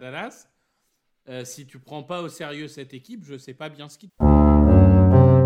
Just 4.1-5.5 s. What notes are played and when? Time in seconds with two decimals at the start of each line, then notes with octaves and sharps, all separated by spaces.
4.22 D2
4.65 F#2
5.11 C3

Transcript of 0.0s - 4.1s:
Dallas, euh, si tu prends pas au sérieux cette équipe, je sais pas bien ce qu'il